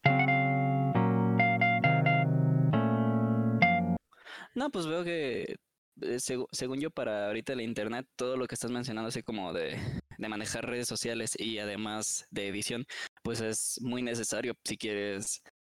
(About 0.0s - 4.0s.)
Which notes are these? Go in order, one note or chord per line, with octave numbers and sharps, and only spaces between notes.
C#3 F#3 C4 F5
F#5
F5
A#2 F#3 A#3 C#4
F5
F5
C3 D#3 F#3 F5
F5
A#2 A3 C#4
F#2 F3 A#3 F5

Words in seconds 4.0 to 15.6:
No, pues veo que eh, según yo para ahorita el internet, todo lo que estás mencionando así como de, de manejar redes sociales y además de edición, pues es muy necesario si quieres